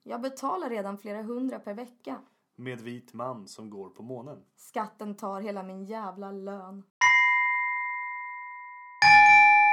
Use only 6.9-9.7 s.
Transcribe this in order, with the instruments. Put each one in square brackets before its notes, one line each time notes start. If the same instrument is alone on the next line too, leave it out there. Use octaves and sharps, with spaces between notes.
[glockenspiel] B5 A#6 C7
G#5 A6 D7
D7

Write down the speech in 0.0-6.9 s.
Jag betalar redan flera hundra per vecka. Med vit man som går på månen. Skatten tar hela min jävla lön.